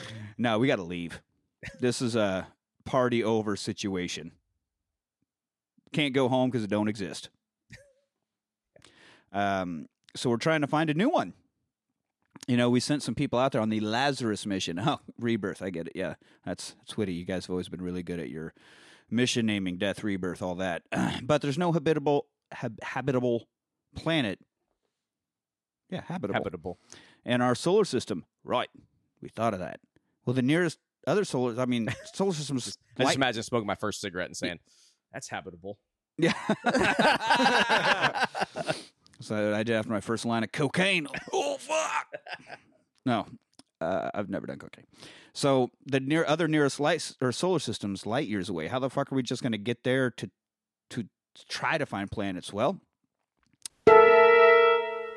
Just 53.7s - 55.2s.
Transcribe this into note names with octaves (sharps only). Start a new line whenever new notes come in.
A4 A#4 E5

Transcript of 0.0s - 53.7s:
no we got to leave. This is a party over situation. Can't go home because it don't exist. Um, so we're trying to find a new one. You know, we sent some people out there on the Lazarus mission. Oh, rebirth. I get it. Yeah, that's that's witty. You guys have always been really good at your mission naming, death, rebirth, all that. but there's no habitable hab- habitable planet. Yeah, habitable. Habitable. And our solar system. Right. We thought of that. Well, the nearest other solar. I mean, solar systems. I just imagine smoking my first cigarette and saying, "That's habitable." Yeah. so I did after my first line of cocaine. oh fuck! No, uh, I've never done cocaine. So the near other nearest light or solar systems light years away. How the fuck are we just going to get there to to try to find planets? Well,